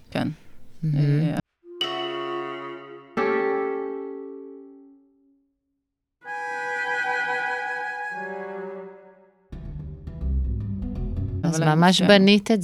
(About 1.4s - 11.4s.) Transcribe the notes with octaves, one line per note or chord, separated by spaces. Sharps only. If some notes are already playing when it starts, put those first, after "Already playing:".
F4
C#3 F#4 E5 F#7
C#4 G4 A4
B4 G5 G#5
F#3 G3
E3
D3
D#2
E3
C2
G#1
G2
B3
E1
F#2
F#2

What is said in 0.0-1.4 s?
כן. Mm-hmm. אה,